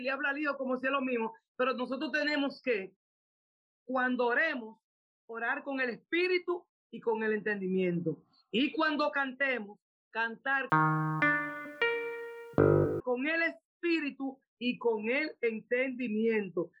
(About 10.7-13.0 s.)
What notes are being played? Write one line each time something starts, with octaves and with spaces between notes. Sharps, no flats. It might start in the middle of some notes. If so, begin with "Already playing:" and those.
D#3
D4
A#4
G1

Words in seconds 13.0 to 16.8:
con el espíritu y con el entendimiento.